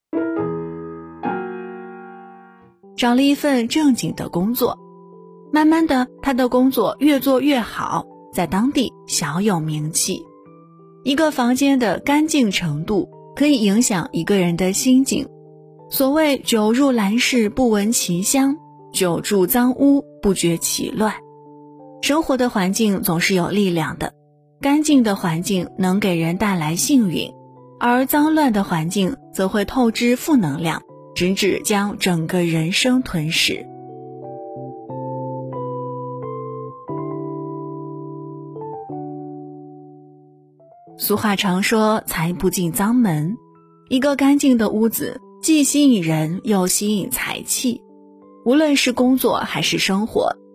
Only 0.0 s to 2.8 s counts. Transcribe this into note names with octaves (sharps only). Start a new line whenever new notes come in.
E4 A#4
E2 G#4
F#3 A#3 F4 G5 G#5